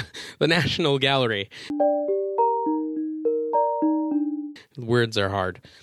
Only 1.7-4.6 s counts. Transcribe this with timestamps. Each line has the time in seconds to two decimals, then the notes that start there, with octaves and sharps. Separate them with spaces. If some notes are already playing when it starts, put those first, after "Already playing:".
Already playing: D4
1.80 D5 G5
2.08 G4
2.38 A#4 A#5
2.66 D#4
2.96 D#4
3.25 A#4
3.53 D5 A#5
3.82 D#4
4.11 D4